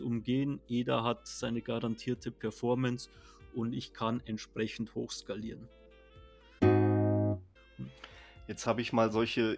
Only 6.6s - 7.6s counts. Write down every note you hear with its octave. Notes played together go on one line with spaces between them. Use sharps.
G#2 C4 D#4 F#4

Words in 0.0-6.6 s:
umgehen. Jeder hat seine garantierte Performance und ich kann entsprechend hochskalieren.